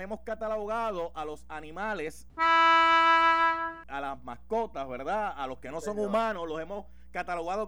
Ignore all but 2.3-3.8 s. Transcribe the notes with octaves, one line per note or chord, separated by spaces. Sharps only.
E4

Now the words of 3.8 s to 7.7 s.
a las mascotas, ¿verdad? A los que no son humanos, los hemos catalogado